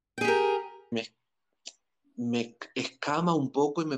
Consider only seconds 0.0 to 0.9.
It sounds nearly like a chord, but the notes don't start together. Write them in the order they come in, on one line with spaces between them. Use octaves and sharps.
G5 G#4 G4 A#4